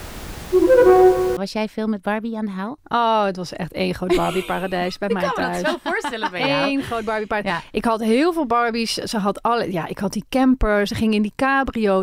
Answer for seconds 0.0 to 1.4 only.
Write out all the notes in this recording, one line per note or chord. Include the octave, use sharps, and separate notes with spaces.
F#4
E4
C5
B4
F#4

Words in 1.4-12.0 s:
Was jij veel met Barbie aan de haal? Oh, het was echt één groot Barbie-paradijs bij mij thuis. voorstellen Eén groot Barbie paradijs. Ja. Ik had heel veel Barbies. Ze had alle. Ja, ik had die camper. Ze ging in die cabrio.